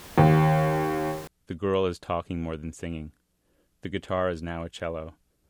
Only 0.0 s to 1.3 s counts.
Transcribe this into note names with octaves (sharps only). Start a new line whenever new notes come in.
D#2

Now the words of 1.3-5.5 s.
The girl is talking more than singing. The guitar is now a cello,